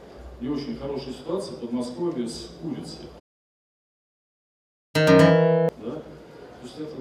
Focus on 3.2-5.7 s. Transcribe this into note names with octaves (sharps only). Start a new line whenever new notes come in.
D#3
F#2
E3